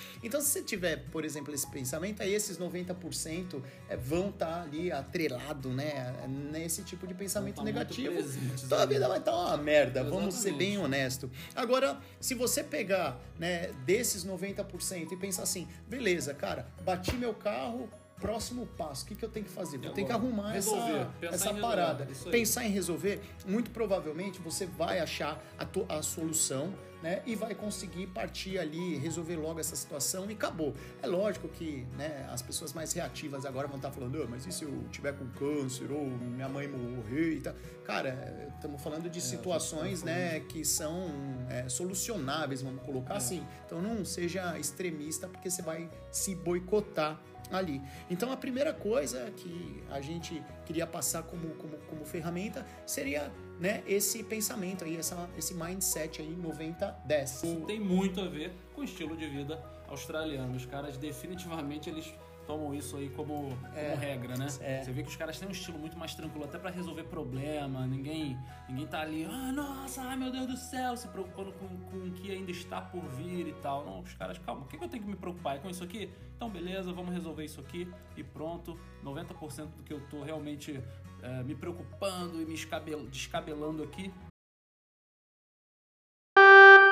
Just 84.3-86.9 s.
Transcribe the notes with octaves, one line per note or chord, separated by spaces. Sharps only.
G4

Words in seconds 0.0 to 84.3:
Então, se você tiver, por exemplo, esse pensamento, aí esses 90% é, vão estar ali atrelado, né, nesse tipo de pensamento tá negativo. Tua ali. vida vai estar uma merda, vamos ser Exatamente. bem honesto. Agora, se você pegar, né, desses 90% e pensar assim, beleza, cara, bati meu carro, próximo passo, o que, que eu tenho que fazer? Vou E ter que arrumar Resolver, essa, essa resolver, parada. aí. Pensar em resolver, muito provavelmente você vai achar a, to- a solução, né, e vai conseguir partir ali, resolver logo essa situação e acabou. É lógico que, né, as pessoas mais reativas agora vão estar falando, "Ah, mas e se eu tiver com câncer ou minha mãe morrer e tal? Cara, estamos falando de situações, tá falando né, que são é, solucionáveis, vamos colocar assim. Então não seja extremista porque você vai se boicotar ali. Então a primeira coisa que a gente queria passar como, como, como ferramenta seria né, esse pensamento aí, essa, esse mindset aí 90-10. Isso tem muito a ver com o estilo de vida australiano. Os caras definitivamente eles tomam isso aí como, como É. regra, né? É. Você vê que os caras têm um estilo muito mais tranquilo, até pra resolver problema. Ninguém, ninguém tá ali, ah, nossa, ai meu Deus do céu, se preocupando com, com o que ainda está por vir e tal. Não, os caras, calma, o que que eu tenho que me preocupar? É com isso aqui? Então, beleza, vamos resolver isso aqui e pronto. 90% do que eu tô realmente eh, me preocupando e me escabel- descabelando aqui,